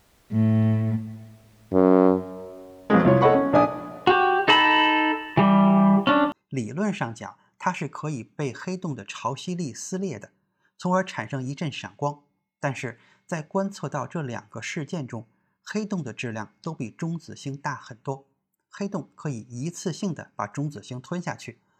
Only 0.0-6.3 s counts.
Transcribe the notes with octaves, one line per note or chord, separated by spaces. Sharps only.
A2
F#2
F2 B2 F#3 G#3
C2 F4 C#5
A4 C#5 D#5 F#5 B5 C#6
C#4
A#1 D4 G#5 D#6
F#4 G4
D#4 A4 A5 B5
E3 G3
C#4 D4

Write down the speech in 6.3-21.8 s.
理论上讲它是可以被黑洞的潮汐力撕裂的，从而产生一阵闪光。但是在观测到这两个事件中，黑洞的质量都比中子星大很多。黑洞可以一次性的把中子星吞下去，